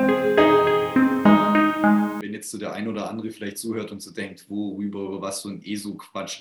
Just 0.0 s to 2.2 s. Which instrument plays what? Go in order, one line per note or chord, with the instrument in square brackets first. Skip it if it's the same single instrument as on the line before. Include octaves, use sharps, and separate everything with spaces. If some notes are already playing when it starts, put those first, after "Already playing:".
Already playing: [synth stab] G#3 [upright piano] C4
[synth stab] G#4
[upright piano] D#4 [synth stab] G#4
[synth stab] G#4
C4
[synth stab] G#3 [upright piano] D#4
[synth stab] D#4
G#3